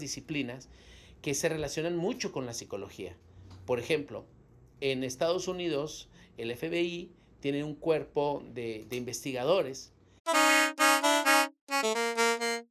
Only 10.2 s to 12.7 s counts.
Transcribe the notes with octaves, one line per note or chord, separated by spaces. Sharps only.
E4
C#4 D#4
C#4 D#4
D4 E4
C#4 D#4
C#4
A3
A#3
A#3
A#3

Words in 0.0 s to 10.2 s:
disciplinas que se relacionan mucho con la psicología. Por ejemplo, en Estados Unidos el FBI tiene un cuerpo de, de investigadores